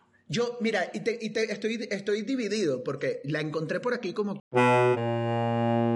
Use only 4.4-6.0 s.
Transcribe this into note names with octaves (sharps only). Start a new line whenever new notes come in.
B2
A#2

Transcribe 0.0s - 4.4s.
Yo, mira, y, te, y te- estoy, estoy dividido porque la encontré por aquí como